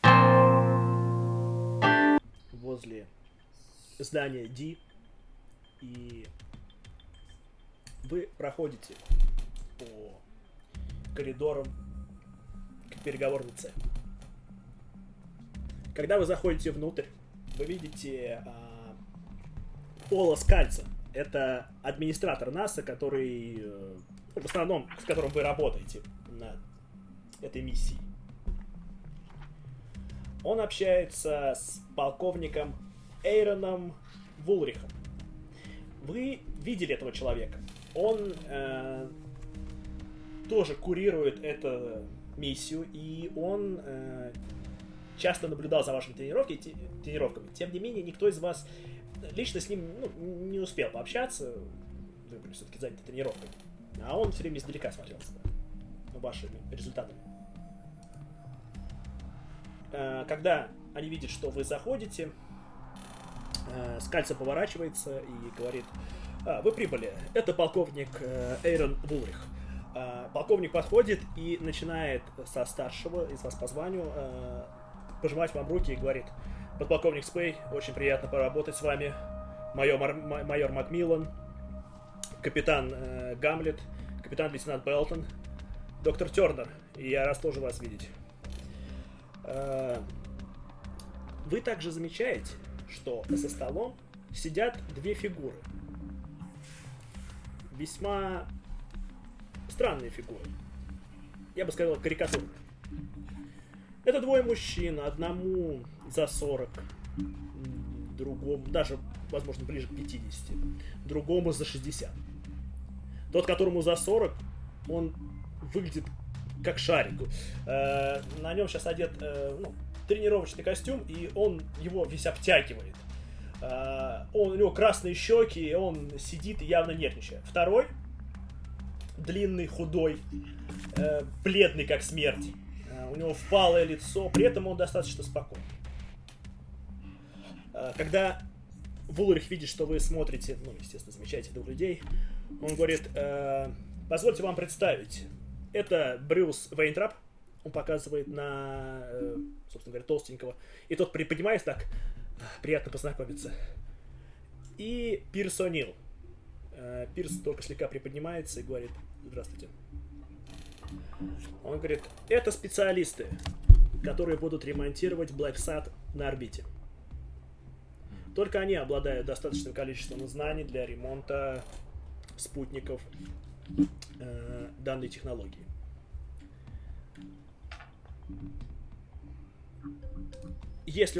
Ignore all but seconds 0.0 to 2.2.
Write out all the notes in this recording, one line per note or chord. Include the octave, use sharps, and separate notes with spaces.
A#2 F3 C4
A3 D4 G4 D5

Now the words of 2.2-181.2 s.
возле здания Ди, и вы проходите по коридорам к переговорной цели. Когда вы заходите внутрь, вы видите а, Пола Скальца. Это администратор НАСА, который э, в основном, с которым вы работаете на этой миссии. Он общается с полковником Эйроном Вулрихом. Вы видели этого человека. Он э, тоже курирует эту миссию, и он э, часто наблюдал за вашими тренировки, тренировками. Тем не менее, никто из вас лично с ним ну, не успел пообщаться. Вы были все-таки заняты тренировкой. А он все время издалека смотрел за вашими результатами. Э, Когда они видят, что вы заходите, э, Скальца поворачивается и говорит, «А, вы прибыли. Это полковник э, Эйрон Вулрих. Полковник подходит и начинает со старшего из вас по званию пожимать вам руки и говорит, подполковник Спей, очень приятно поработать с вами. Майор, майор Макмиллан, капитан Гамлет, капитан-лейтенант Белтон, доктор Тернер, и я рад тоже вас видеть. Э, Вы также замечаете, что за столом сидят две фигуры. Весьма странные фигуры. Я бы сказал, карикатурные. Это двое мужчин, одному за 40, м, другому, даже, возможно, ближе к 50, другому за 60. Тот, которому за 40, он выглядит как шарик. Э, на нем сейчас одет э, ну, тренировочный костюм, и он его весь обтягивает. Э, он, у него красные щеки, и он сидит и явно нервничает. Второй, длинный, худой, э, бледный, как смерть. Э, у него впалое лицо, при этом он достаточно спокойный. Э, Когда Вулрих видит, что вы смотрите, ну, естественно, замечаете двух людей, он говорит, «Э, позвольте вам представить, это Брюс Вейнтрап, он показывает на, э, собственно говоря, толстенького, и тот приподнимается так, приятно познакомиться. И Пирс О'Нил. Э, Пирс только слегка приподнимается и говорит, здравствуйте. Он говорит, это специалисты, которые будут ремонтировать Sat на орбите. Только они обладают достаточным количеством знаний для ремонта спутников э, данной технологии. Если